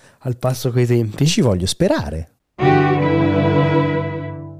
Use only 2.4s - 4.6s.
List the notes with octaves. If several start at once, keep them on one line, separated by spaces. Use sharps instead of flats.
G2 D3 E3 F#4 G4
E4 B4